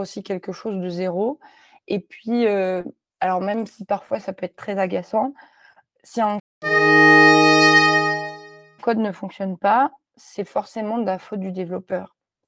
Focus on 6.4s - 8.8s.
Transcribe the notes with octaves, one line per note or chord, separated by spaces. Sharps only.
D#3 G#4 D#5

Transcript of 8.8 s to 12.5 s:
code ne fonctionne pas, c'est forcément de la faute du développeur.